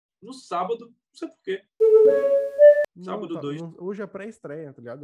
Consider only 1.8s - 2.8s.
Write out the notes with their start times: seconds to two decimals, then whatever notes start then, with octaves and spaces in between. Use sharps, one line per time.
1.81 A4
1.93 A4
2.06 C#5
2.59 D5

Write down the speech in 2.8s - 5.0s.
Sábado 2. Tá, hoje é pré-estreia, tá ligado?